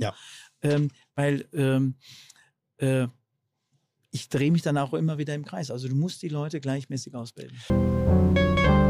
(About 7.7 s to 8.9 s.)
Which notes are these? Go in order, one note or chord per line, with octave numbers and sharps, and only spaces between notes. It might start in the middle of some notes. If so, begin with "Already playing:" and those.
Already playing: E2 B2 G3 C5
F2 D3 F#3
C#5
C#5
D2 D3 G3 C5